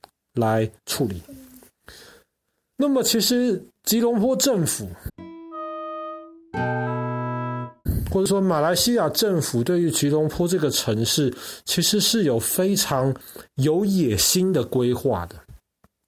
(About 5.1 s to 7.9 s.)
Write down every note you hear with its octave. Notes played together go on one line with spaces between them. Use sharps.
E4
D#5
B2 A4 G5
E4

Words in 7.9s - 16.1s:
或者说马来西亚政府对于吉隆坡这个城市，其实是有非常有野心的规划的。